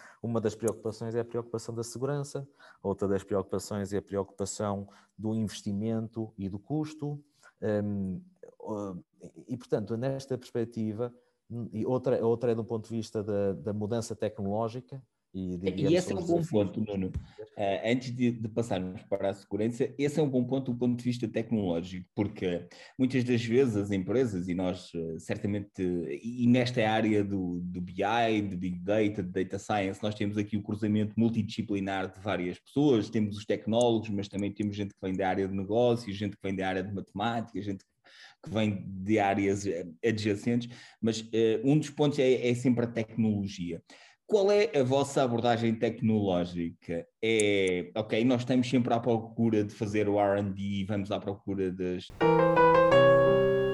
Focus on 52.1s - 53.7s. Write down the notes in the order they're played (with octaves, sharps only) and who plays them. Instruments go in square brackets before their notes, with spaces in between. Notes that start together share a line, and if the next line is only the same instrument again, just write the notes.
[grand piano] E3 [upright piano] A#4
[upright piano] C5
[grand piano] E3 [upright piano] B4
[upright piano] C5
[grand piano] C3 [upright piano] C#5
[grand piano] G3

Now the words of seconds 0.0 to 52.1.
Uma das preocupações é a preocupação da segurança, outra das preocupações é a preocupação do investimento e do custo. Um, e, portanto, nesta perspectiva, e outra, outra é do ponto de vista da, da mudança tecnológica, e, e esse é um bom ponto, Nuno. Uh, antes de, de, passarmos para a segurança, esse é um bom ponto do ponto de vista tecnológico, porque muitas das vezes as empresas, e nós uh, certamente, e nesta área do, do BI, de Big Data, de Data Science, nós temos aqui o cruzamento multidisciplinar de várias pessoas, temos os tecnólogos, mas também temos gente que vem da área de negócios, gente que vem da área de matemática, gente que vem de áreas eh, adjacentes, mas uh, um dos pontos é, é sempre a tecnologia. Qual é a vossa abordagem tecnológica? É, ok, nós estamos sempre à procura de fazer o RD, vamos à procura das